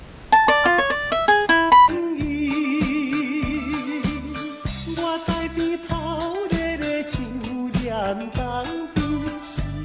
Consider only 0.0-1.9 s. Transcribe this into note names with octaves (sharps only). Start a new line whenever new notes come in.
A5
D5
F4
C#5
D5
E5
G#4
E4
B5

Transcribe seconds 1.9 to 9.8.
意。我在边头热热像念当边，心